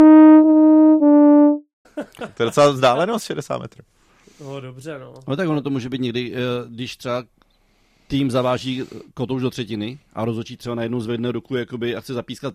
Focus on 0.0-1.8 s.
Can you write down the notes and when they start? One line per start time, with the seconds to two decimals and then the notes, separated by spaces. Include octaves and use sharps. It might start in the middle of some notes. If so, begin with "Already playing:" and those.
Already playing: D#4
0.45 D#4
1.01 D4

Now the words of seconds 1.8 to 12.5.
to je docela vzdálenost 60 metrů. No, dobře, no. No tak ono to může být někdy, eh, když třeba tým zaváží kotouž do třetiny a rozhodčí třeba najednou zvedne ruku jakoby, a chce zapískat,